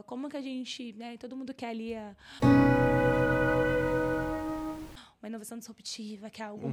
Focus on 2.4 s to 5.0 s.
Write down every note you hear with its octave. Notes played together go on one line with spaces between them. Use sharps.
F1 B2 G3 C#4 D#4 B4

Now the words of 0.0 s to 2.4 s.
Como que a gente. Né, todo mundo quer ali a,